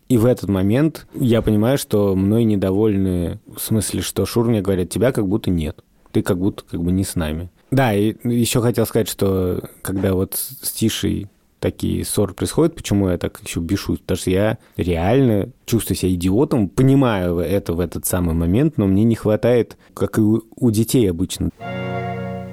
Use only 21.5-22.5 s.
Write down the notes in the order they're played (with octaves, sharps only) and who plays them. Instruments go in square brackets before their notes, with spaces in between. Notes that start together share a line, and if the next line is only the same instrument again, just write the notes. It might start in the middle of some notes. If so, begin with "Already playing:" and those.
[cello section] F#2 B2 F#3 A#4 C#5 F5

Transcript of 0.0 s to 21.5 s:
И в этот момент я понимаю, что мной недовольны в смысле, что Шур мне говорит, тебя как будто нет. Ты как будто как бы не с нами. Да, и еще хотел сказать, что когда вот с Тишей такие ссоры происходят, почему я так еще бешусь, потому что я реально чувствую себя идиотом, понимаю это в этот самый момент, но мне не хватает, как и у, детей обычно,